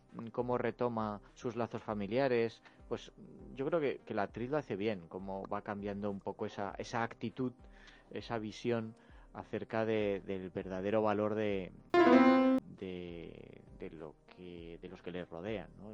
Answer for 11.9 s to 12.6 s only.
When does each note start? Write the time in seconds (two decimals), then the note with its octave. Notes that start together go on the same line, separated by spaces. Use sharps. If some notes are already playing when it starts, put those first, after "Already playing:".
11.94 F4
12.00 E4
12.06 B3
12.12 C4